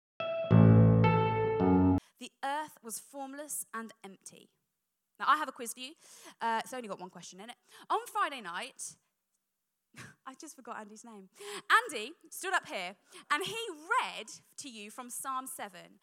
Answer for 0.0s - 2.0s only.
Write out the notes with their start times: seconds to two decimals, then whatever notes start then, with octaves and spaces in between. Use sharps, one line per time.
0.20 E5
0.51 A1
1.04 A4
1.60 F#2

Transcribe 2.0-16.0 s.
The earth was formless and empty. Now, I have a quiz for you. Uh, it's only got one question in it. On Friday night, I just forgot Andy's name. Andy stood up here and he read to you from Psalm 7